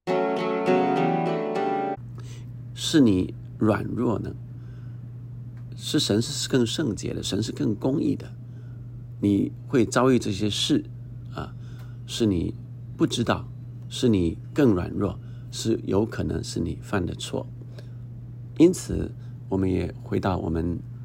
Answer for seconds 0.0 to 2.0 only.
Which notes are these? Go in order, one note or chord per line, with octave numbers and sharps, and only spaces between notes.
F#3 A3 C#4
F#3 A3 C#4
C#3 F#3 B3
E3 G3 B3
F#3 A3 D4
C#3 G3 D4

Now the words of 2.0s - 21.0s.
是你软弱呢？是神是更圣洁的，神是更公义的。你会遭遇这些事啊？是你不知道，是你更软弱，是有可能是你犯的错。因此，我们也回到我们